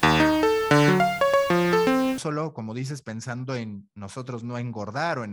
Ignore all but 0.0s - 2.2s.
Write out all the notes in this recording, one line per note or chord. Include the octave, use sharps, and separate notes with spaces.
D#2
D#4
A4
D3
F#3
F5
C#5
C#5
F3
A4
C4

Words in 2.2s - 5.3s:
solo, como dices, pensando en nosotros no engordar o en